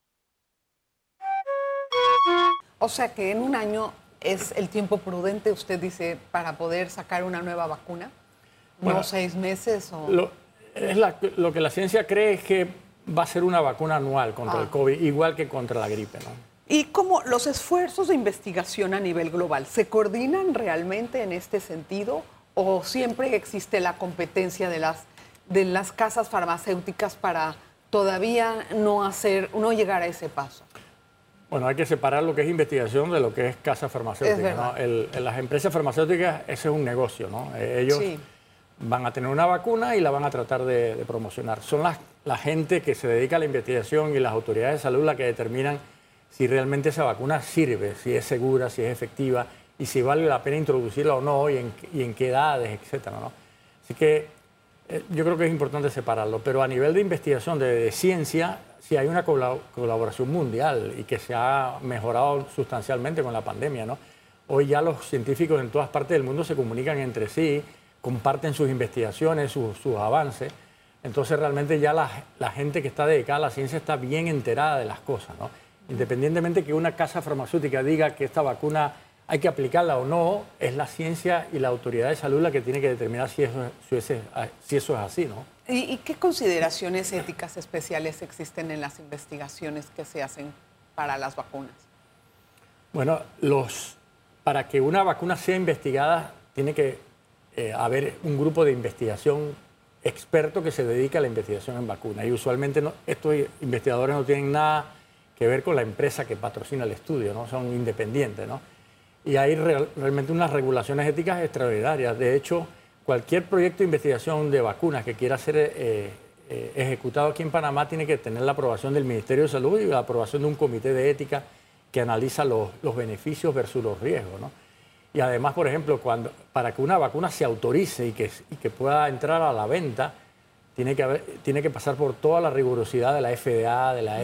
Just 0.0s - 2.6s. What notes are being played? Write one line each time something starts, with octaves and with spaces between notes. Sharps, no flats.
G5
C#5
B4 C#6
F4